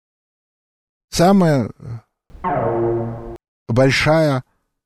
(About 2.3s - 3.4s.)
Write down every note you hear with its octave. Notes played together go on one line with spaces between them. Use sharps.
F#3
D3
C3
A#2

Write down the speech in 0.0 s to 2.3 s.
Самая э,